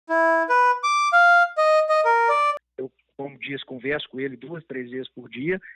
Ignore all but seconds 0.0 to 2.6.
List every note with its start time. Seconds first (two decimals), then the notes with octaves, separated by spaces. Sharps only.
0.09 E4
0.49 B4
0.84 D6
1.13 F5
1.58 D#5
1.89 D#5
2.05 A#4
2.29 D5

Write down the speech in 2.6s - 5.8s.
eu como diz, converso com ele duas, três vezes por dia.